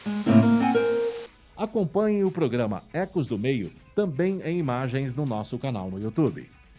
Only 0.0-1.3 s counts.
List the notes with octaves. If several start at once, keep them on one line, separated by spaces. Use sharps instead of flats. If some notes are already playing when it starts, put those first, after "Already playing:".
G#3
A2 C#3 A#3 C4 E4
A#3
C4 F#5 G#5
A#4 C5